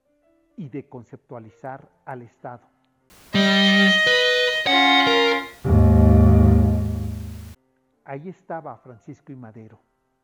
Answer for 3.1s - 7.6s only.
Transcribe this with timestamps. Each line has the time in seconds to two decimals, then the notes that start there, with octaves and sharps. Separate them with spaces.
3.35 G3 D#5
4.07 B4
4.67 C#4 F4 F#5
5.07 A#4
5.64 D#2 G#2